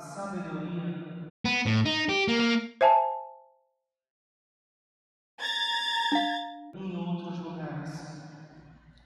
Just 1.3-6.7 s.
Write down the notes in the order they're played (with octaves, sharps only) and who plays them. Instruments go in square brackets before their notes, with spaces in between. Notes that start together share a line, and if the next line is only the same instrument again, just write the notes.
[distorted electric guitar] B3
A2
D#4
G4
A#3
A#3
[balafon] C5 E5 G#5 A5
[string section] A#5 G#6 A6
[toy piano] D4 F5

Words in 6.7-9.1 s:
em outros lugares?